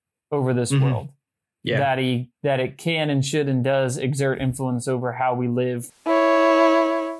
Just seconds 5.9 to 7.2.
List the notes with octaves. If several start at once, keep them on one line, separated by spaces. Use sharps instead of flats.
E4 C#5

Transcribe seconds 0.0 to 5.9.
over this Mhm. world? Yeah. that he that it can and should and does exert influence over how we live,